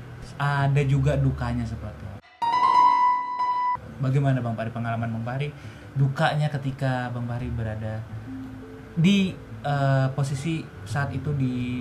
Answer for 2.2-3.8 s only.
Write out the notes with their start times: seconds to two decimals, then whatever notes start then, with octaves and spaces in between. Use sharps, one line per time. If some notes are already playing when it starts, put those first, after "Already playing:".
2.42 A#5
2.53 B5
2.63 C6
2.74 B5
3.39 B5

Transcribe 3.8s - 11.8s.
Bagaimana Bang Pari pengalaman Bang Pari dukanya ketika Bang Pari berada di eh, posisi saat itu di